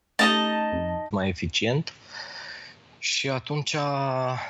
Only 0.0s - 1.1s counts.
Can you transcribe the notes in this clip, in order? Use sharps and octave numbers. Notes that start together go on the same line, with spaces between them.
A3 C#4 D#4 G4 D#5 A5 D#6
F2